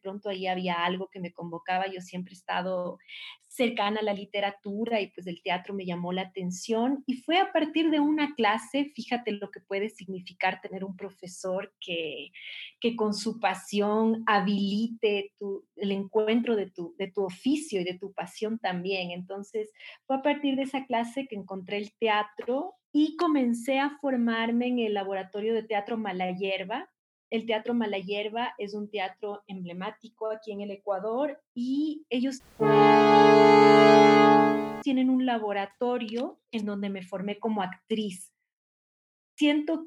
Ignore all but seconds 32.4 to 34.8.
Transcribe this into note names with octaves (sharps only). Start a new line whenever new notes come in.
D3 A3 G#4